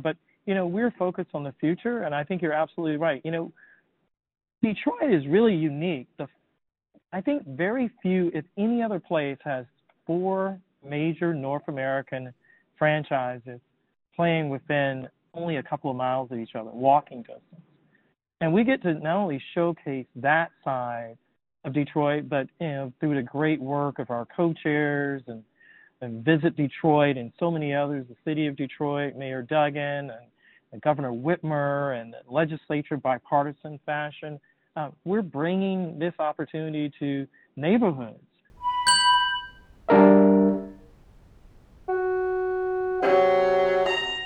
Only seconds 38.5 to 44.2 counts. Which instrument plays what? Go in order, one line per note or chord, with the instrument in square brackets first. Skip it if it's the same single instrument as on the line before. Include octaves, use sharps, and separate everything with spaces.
[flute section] B5
[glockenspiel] G6 F#7
[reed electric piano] G3 D4 A#4 E5
[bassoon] F#4
[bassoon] C3 [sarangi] F#3
[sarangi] A#5